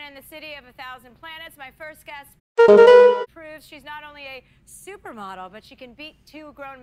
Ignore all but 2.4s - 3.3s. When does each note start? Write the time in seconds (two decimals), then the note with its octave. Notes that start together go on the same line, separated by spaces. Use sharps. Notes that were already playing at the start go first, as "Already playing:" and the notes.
2.59 A#4
2.68 G#3
2.78 A#4
2.87 B4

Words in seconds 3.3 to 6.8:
proves she's not only a supermodel, but she can beat two grown